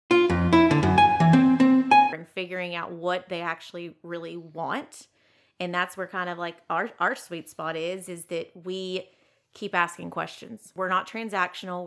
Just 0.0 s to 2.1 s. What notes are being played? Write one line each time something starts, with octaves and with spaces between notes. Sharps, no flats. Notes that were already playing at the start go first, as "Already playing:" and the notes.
F4
F2
E4
D3
F#2
G#5
E3
C4
C4
G#5